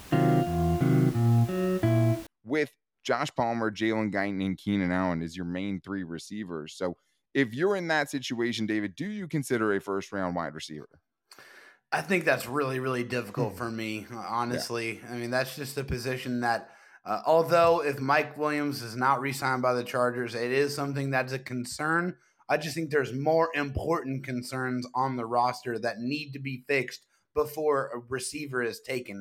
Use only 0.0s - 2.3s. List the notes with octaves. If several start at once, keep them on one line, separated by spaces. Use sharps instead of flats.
C3 D#3 F#3 F4
E2
C3 D#3 F#3
A#2
F#3
A#2 E4